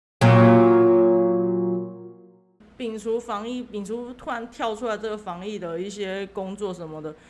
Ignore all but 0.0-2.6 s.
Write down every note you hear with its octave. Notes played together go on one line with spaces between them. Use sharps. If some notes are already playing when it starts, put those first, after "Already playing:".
A#2 F#3